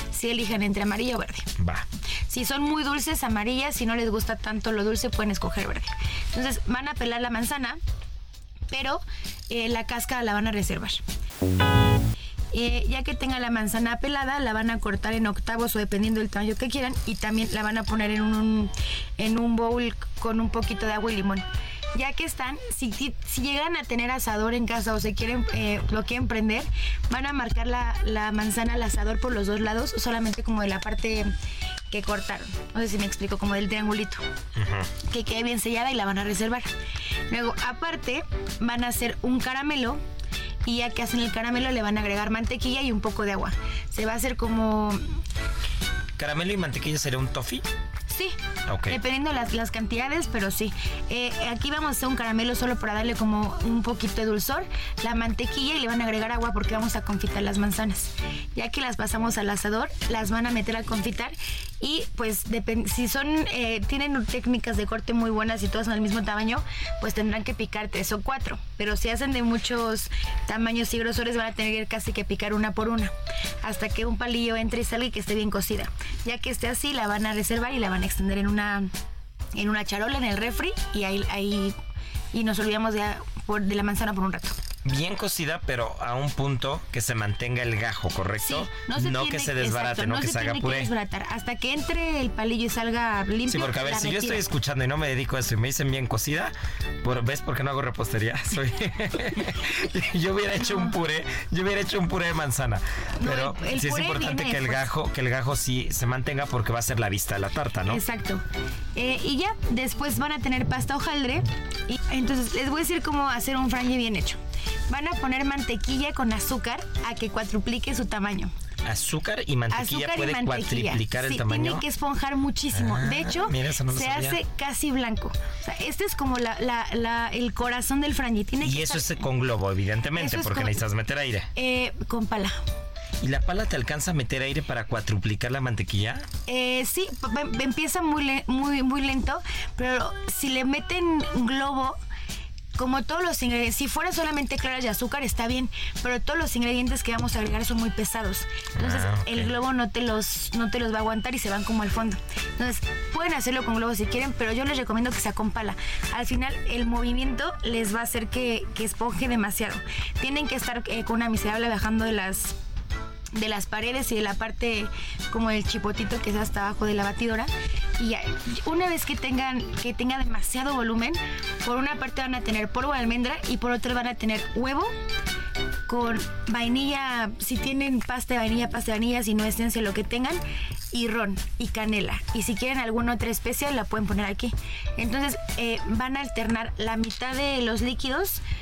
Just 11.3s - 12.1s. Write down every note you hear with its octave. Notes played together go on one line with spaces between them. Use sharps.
F#2
A1 G#4 B4
A#1 A2